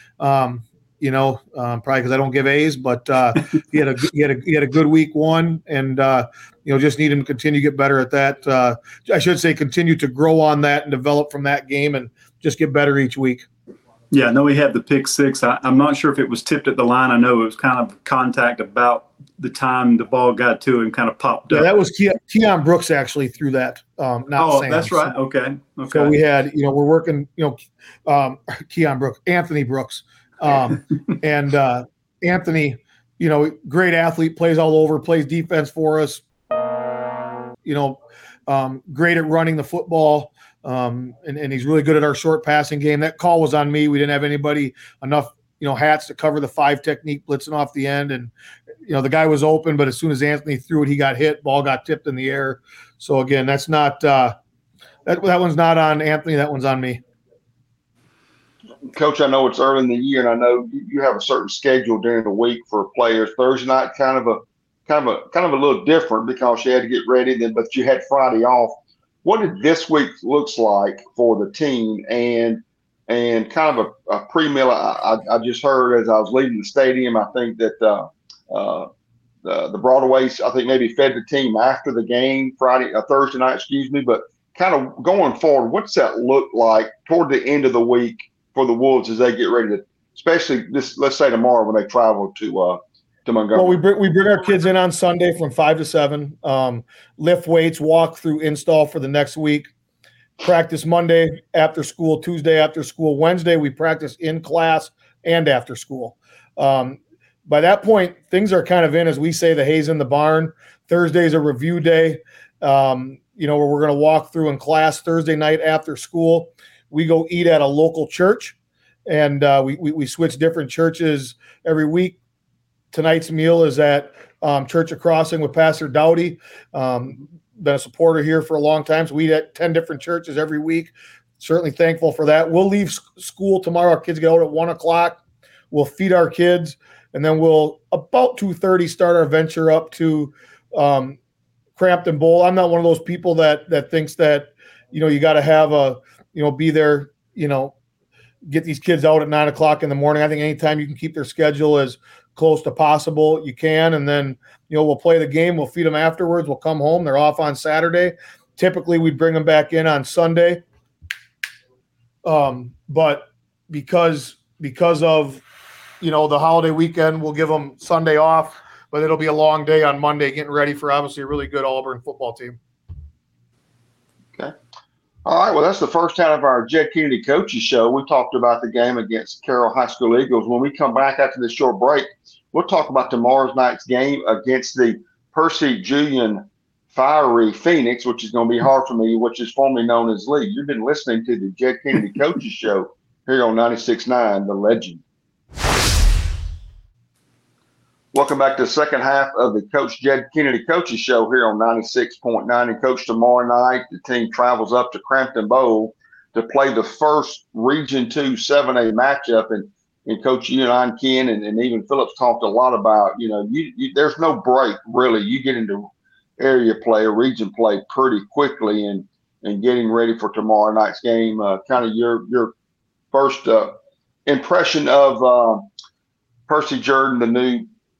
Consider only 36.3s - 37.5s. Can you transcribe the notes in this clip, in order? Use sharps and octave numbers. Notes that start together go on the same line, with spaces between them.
B2 A#3 D#5